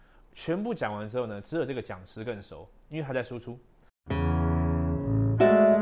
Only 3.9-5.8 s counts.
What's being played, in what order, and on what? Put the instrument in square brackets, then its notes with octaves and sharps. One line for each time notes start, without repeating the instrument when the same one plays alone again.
[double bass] E2 [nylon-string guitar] C#3
[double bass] A1
[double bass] G#3 A3 [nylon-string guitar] F#4 D5 E5